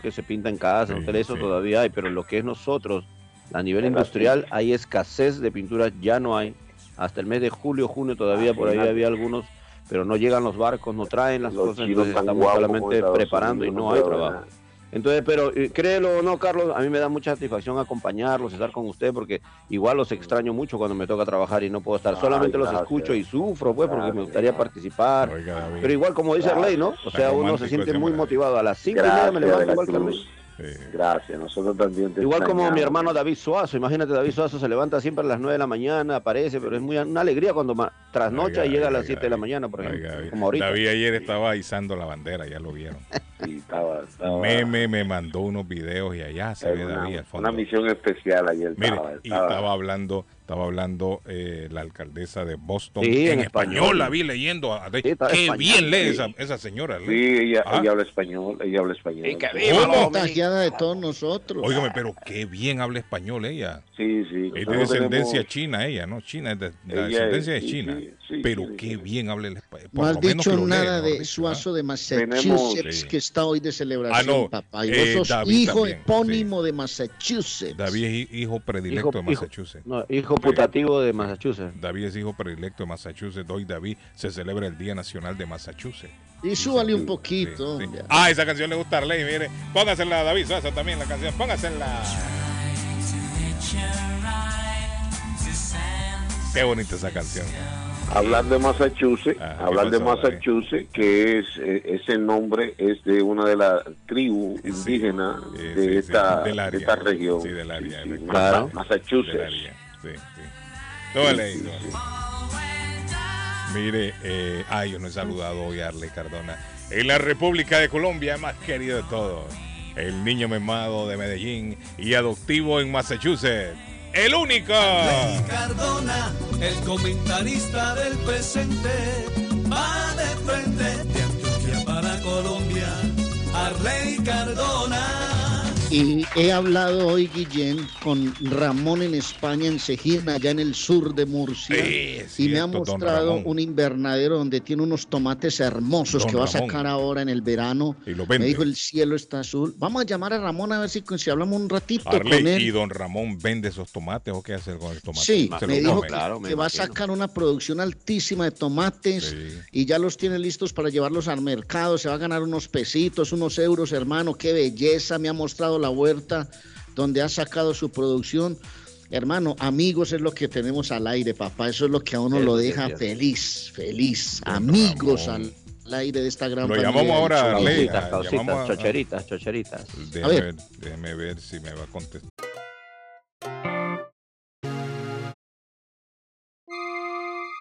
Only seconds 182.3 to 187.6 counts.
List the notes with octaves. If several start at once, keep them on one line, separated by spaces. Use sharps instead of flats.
D#4 B4
B4 F5
C3 F4
F3 D4 D5
A#2 C#3 G#4 F5 F6
F4 D6 D#6 C7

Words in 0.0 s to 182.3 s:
Que se pinta en casa, sí, eso todavía hay, pero lo que es nosotros, a nivel industrial, hay escasez de pinturas, ya no hay. Hasta el mes de julio, junio todavía por ahí había algunos, pero no llegan los barcos, no traen las cosas, entonces estamos solamente preparando y no hay trabajo. Entonces, pero eh, créelo o no, Carlos, a mí me da mucha satisfacción acompañarlos, estar con usted, porque igual los extraño mucho cuando me toca trabajar y no puedo estar. Solamente los escucho y sufro, pues, porque me gustaría participar. pero igual, como dice Arley, ¿no? O sea, uno se siente muy motivado. A las 5 y media me levanto igual que Gracias, nosotros también. Igual como mi hermano David Suazo, imagínate, David Suazo se levanta siempre a las 9 de la mañana, aparece, pero es muy una alegría cuando trasnocha y llega a las 7 de la mañana, por ejemplo. como ahorita. David ayer estaba izando la bandera, ya lo vieron. Sí, estaba, estaba, Meme me mandó unos videos y allá se ve David al fondo. Una misión especial ayer. Mire, y estaba hablando estaba hablando eh, la alcaldesa de Boston en, español, la vi leyendo. qué bien lee esa, esa, señora. Sí, ella, ¿Ah? ella, habla español, ella habla español. Y contagiada de todos nosotros. Óigame, pero qué bien habla español ella. Sí, sí. Es de descendencia china ella, ¿no? China, es de, la descendencia de China. pero qué bien habla el español. No has dicho nada de Suazo de Massachusetts, que está hoy de celebración, ah, papá. Y eh, vos sos hijo epónimo de Massachusetts. David es hijo predilecto de Massachusetts. no, hijo putativo de Massachusetts. David es hijo predilecto de Massachusetts. Hoy David se celebra el Día Nacional de Massachusetts. Y súbale un poquito. Ah, esa canción le gusta a Arley, mire. Póngasela, David Suazo también la canción. Póngasela. Qué bonita esa canción. Hablar de Massachusetts, ah, hablar de Massachusetts, que es eh, ese nombre es de una de las tribus indígenas de, esta, de esta región. Sí, del área. Claro. Massachusetts. Sí, sí. Mire, eh, ay, yo no he saludado hoy a Arley Cardona. En la República de Colombia, más querido de todos. El niño memado de Medellín y adoptivo en Massachusetts. ¡El único! Arley Cardona, el comentarista del presente, va de frente de Antioquia para Colombia. Arley Cardona. Y he hablado hoy, Guillén, con Ramón en España, en Sejín, allá en el sur de Murcia. y me ha mostrado un invernadero donde tiene unos tomates hermosos que va a sacar ahora en el verano. Y lo vende. Me dijo, el cielo está azul. Vamos a llamar a Ramón a ver si, si hablamos un ratito con él. ¿Y don Ramón vende esos tomates o qué hace con el tomate? Sí, me dijo que, va a sacar una producción altísima de tomates y ya los tiene listos para llevarlos al mercado. Se va a ganar unos pesitos, unos euros, hermano. Qué belleza. Me ha mostrado la huerta donde ha sacado su producción. Hermano, amigos es lo que tenemos al aire, papá. Eso es lo que a uno lo deja feliz, feliz. Amigos al, aire de esta gran Lo llamamos ahora a causitas, chocheritas, chocheritas. Déjeme ver. déjeme ver si me va a contestar.